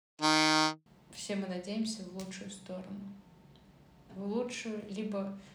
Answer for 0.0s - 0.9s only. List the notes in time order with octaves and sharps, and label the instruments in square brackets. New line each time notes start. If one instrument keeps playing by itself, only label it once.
[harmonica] D#3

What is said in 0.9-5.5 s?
все мы надеемся в лучшую сторону. В лучшую, либо